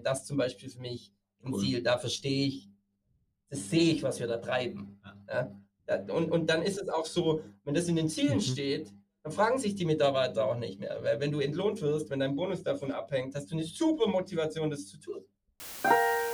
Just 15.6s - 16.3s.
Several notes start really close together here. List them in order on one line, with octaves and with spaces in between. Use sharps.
G5 F5 A#4